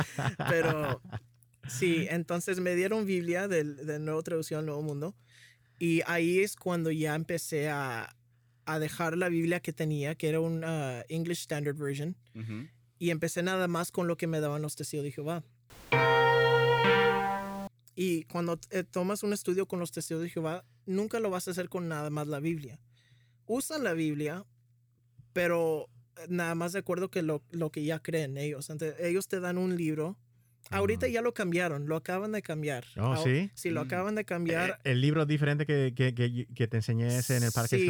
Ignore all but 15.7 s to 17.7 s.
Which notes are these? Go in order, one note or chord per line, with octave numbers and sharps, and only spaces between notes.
C3 A#4
G3